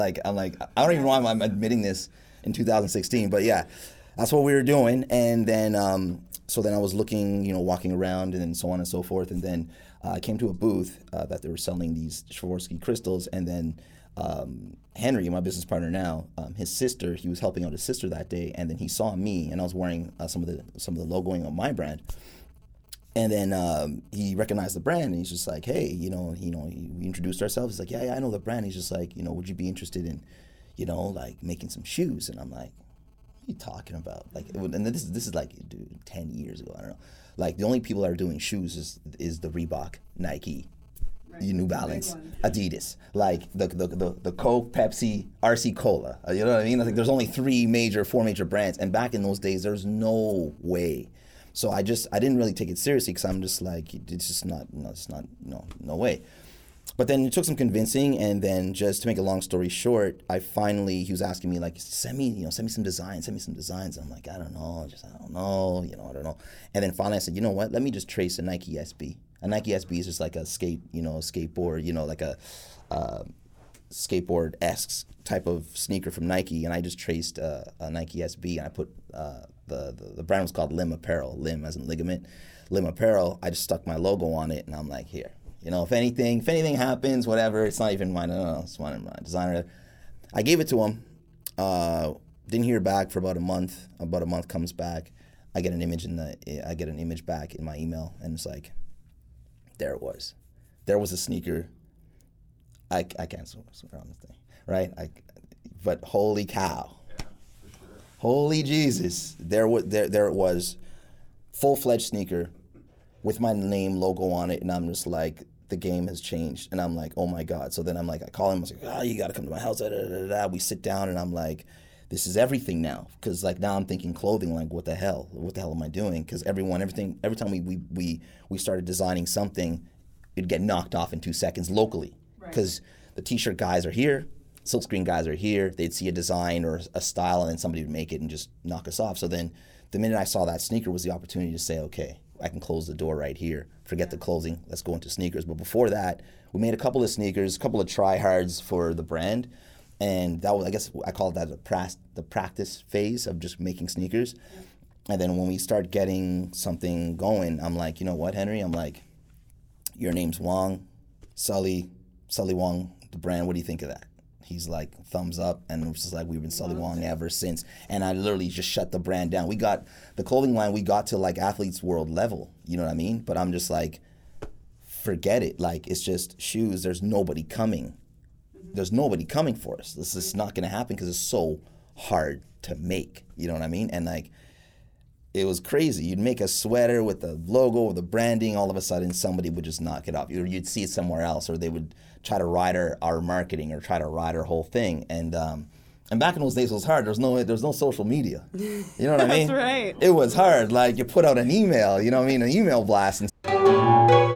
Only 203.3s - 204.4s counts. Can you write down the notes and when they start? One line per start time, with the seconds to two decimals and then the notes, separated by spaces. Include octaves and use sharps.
203.44 G2 G4
203.65 D#2 A2 C#4
203.79 A#2
204.08 B4 C#5